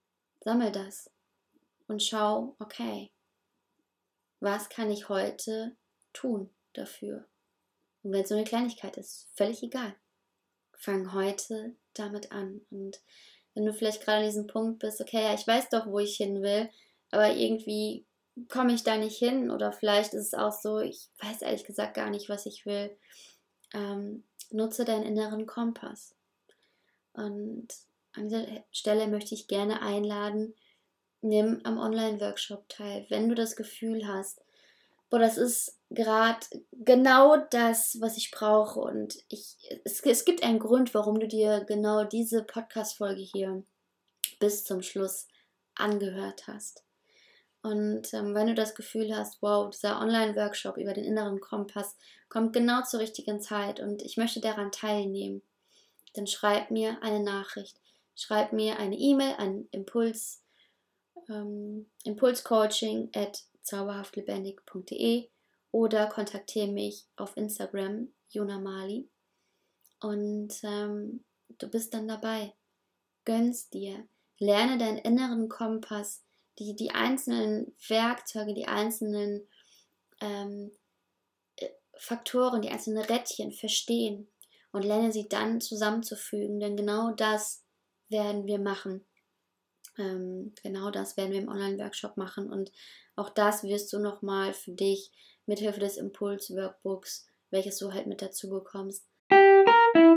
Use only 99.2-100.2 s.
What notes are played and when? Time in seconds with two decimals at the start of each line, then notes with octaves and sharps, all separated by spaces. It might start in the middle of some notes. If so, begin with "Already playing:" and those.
99.32 G4
99.67 A#4
99.95 E4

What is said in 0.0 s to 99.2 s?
Sammel das und schau, okay, was kann ich heute tun dafür? Und wenn es so eine Kleinigkeit ist, völlig egal. Fang heute damit an. Und wenn du vielleicht gerade an diesem Punkt bist, okay, ja, ich weiß doch, wo ich hin will, aber irgendwie komme ich da nicht hin oder vielleicht ist es auch so, ich weiß ehrlich gesagt gar nicht, was ich will. Ähm, nutze deinen inneren Kompass. Und an dieser Stelle möchte ich gerne einladen, nimm am Online-Workshop teil. Wenn du das Gefühl hast, boah, das ist gerade genau das, was ich brauche und ich, es, es gibt einen Grund, warum du dir genau diese Podcast-Folge hier bis zum Schluss angehört hast. Und ähm, wenn du das Gefühl hast, wow, dieser Online-Workshop über den inneren Kompass kommt genau zur richtigen Zeit und ich möchte daran teilnehmen, dann schreib mir eine Nachricht. Schreib mir eine E-Mail an Impuls, ähm, impulscoaching at zauberhaftlebendig.de oder kontaktiere mich auf Instagram, Jona Mali. Und ähm, du bist dann dabei. Gönn's dir. Lerne deinen inneren Kompass die, die einzelnen Werkzeuge, die einzelnen ähm, äh, Faktoren, die einzelnen Rädchen verstehen und lerne sie dann zusammenzufügen, denn genau das werden wir machen. Ähm, genau das werden wir im Online-Workshop machen und auch das wirst du nochmal für dich mithilfe des Impuls-Workbooks, welches du halt mit dazu bekommst,